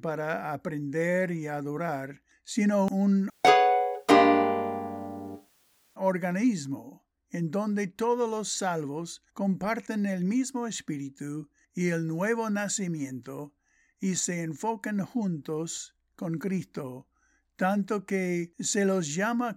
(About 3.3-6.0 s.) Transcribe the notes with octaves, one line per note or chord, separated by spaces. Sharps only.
G#4 B4 C#5 F#5
G2 G#3 A#3 D4 G4